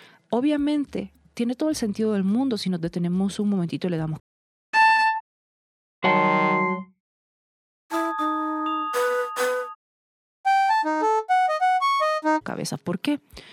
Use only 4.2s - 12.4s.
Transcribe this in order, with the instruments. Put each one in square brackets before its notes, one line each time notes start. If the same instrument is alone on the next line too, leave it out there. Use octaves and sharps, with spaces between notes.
[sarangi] A5
[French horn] D#3 [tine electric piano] F#3 G3 [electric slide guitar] F#4 F#5 A5 [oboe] C6
[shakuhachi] E4 [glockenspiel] A5 D#6 G#6
[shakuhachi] D#4 [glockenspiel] D#6
[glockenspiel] D#6 F7
[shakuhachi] B4
B4
[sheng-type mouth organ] G5
A5
D#4
A4
F#5
D#5
F#5
C#6
D#5
D#4